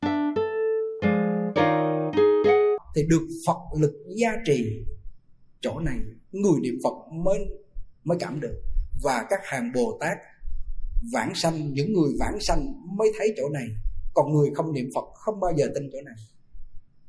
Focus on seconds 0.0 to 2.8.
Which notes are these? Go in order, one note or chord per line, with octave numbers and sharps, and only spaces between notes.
D4 E5
A4
F3 G#3 D5
D#3 D#4 F4 A#4 C#5 D5
D#4 G#4
G#4 D#5 E5 F#5